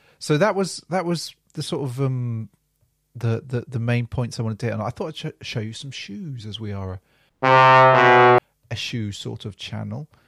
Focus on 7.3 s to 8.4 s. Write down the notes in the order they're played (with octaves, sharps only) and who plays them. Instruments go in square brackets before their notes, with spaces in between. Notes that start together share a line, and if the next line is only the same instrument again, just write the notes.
[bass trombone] C3
B2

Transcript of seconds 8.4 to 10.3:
a shoe sort of channel.